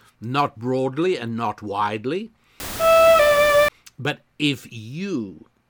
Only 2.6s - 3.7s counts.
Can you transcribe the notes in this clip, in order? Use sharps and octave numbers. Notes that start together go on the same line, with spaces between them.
E5
D5